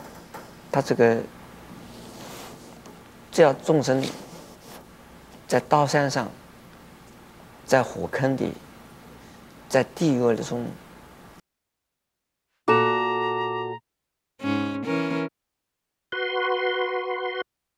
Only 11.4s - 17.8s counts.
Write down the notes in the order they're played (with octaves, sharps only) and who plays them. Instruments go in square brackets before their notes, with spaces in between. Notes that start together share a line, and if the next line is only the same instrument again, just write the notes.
[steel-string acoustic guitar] A#2 F#4 A4 [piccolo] A#5 [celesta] D6 E7
[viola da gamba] G#2 C#4
E3 C#4 A#4
[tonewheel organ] F#4 B4 C6